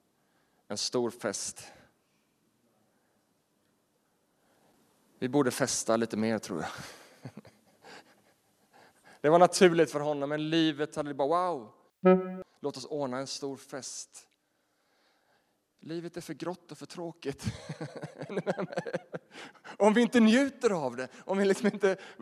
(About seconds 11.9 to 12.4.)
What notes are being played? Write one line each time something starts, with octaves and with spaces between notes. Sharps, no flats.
F#3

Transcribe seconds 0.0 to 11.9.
en stor fest. Vi borde festa lite mer tror jag. Det var naturligt för honom, men livet hade bara wow,